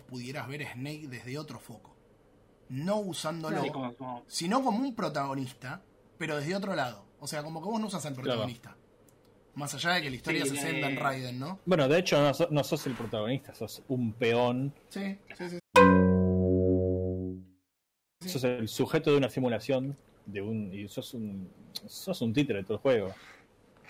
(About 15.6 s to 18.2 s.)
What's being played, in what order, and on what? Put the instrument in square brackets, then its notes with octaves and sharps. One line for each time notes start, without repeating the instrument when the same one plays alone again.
[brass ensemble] F#2 [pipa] B4 C5